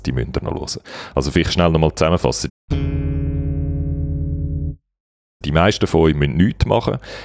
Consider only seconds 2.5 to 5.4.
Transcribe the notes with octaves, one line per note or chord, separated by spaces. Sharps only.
F1 D#2 C#3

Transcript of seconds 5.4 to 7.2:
Die meisten von euch müssen nichts machen.